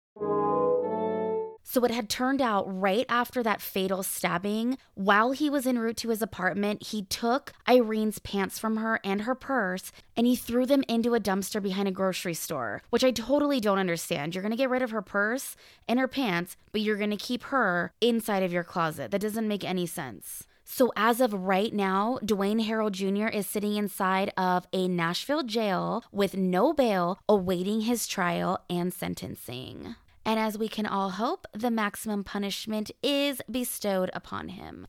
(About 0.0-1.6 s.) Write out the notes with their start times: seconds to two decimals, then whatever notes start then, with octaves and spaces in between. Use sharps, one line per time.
0.16 F#2 D#3 G#3 G#4
0.47 B4
0.77 G#2 F#3 A3 A4